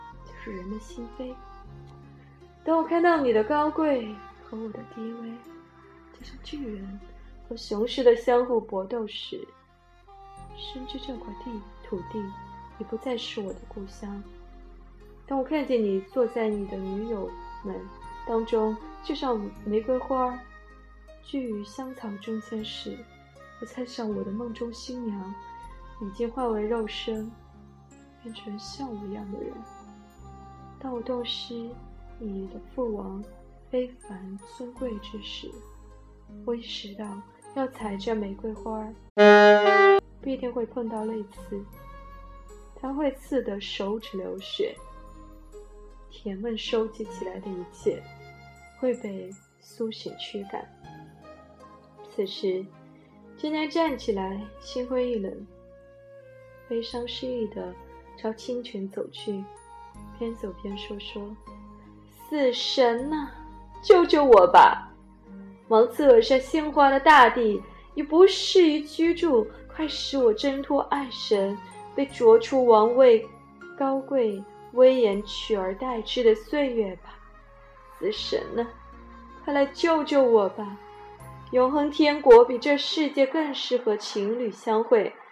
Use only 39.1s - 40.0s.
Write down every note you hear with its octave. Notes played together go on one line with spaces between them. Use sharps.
G#3
G4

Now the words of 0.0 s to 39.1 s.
就是人的心扉。当我看到你的高贵和我的低微，就像巨人。和雄狮的相互搏斗时，深知这块地土地已不再是我的故乡。当我看见你坐在你的女友们当中，就像玫瑰花聚于香草中间时，我猜想我的梦中新娘已经化为肉身，变成像我一样的人。当我洞悉你的父王非凡尊贵之时，我意识到，要采这玫瑰花，